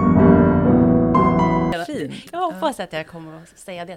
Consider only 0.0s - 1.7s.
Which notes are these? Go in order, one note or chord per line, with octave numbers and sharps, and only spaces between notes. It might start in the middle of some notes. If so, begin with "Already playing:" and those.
Already playing: G1 F2 D3 G3 A#3 C#6
G1 F2 D3 G3 A#3
A1 A2 F#3 B3
A1 A2 F#3 B3 C6
B5